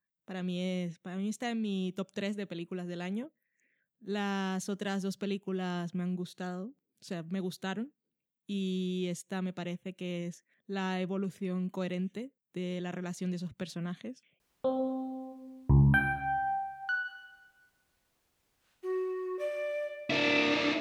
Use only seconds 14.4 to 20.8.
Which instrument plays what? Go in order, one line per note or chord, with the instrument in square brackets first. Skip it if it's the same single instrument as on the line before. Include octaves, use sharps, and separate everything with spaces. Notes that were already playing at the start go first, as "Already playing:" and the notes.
[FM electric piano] C4
C#2
G5
F#6
[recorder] F#4
D5
[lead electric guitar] D4 E4 [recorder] A#4